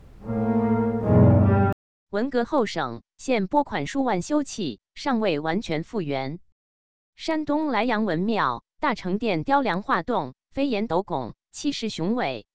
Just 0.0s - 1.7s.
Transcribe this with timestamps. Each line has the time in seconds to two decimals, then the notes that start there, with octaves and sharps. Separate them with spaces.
0.24 A2 A#3
1.02 B1 E2 G2 G#3
1.40 G3